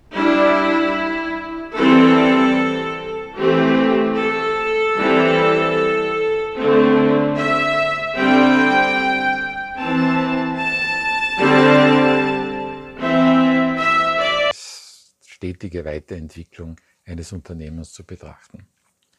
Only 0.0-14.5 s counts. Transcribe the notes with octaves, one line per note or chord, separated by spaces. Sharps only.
G3 D4 E4
E3 G3 C4 A4
E3 A3 C4 G4
A4
E3 G3 C4
D3 A3 C4
E5
D3 G3 C4 G5
E3 C4 A5
A5
D3 G3 C4
E3 C4 E5
E5
D5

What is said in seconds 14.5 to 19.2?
stetige Weiterentwicklung eines Unternehmens zu betrachten.